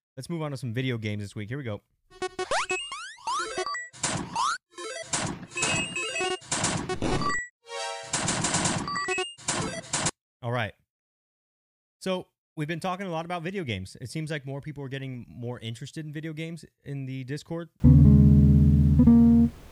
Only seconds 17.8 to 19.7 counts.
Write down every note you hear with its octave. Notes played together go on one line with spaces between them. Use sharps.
D#2 C#3 B3
A#3
G#3
B3
A#3